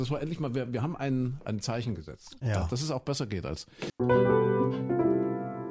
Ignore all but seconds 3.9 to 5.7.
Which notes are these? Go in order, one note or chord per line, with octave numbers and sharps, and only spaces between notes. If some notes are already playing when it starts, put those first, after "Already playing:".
B2
B4
G3
G4
B2 A4
G3
C3
G3
C3 F4
E4
G3